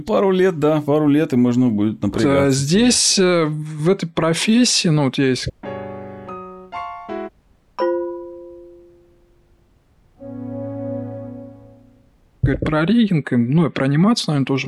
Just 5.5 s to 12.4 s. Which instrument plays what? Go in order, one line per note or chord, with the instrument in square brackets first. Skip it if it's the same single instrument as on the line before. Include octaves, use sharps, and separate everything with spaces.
[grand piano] G2 B2 G#4 C#5
F#3 D#6
F5 A5 C6 C#6 C7
G#3 E4 F#4
[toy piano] F4 C5 B5
[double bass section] A2 B3 C#4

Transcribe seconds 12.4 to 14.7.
говорить про риггинг, ну и про анимацию, наверное, тоже